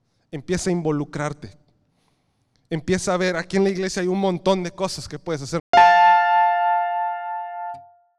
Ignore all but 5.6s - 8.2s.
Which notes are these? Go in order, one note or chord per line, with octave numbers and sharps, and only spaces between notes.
F5 A5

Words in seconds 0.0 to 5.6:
Empieza a involucrarte. Empieza a ver, aquí en la iglesia hay un montón de cosas que puedes hacer,